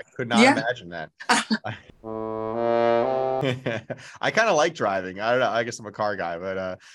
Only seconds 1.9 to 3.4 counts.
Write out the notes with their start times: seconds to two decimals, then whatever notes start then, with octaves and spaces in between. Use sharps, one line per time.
2.04 A2
2.53 A#2
3.03 C3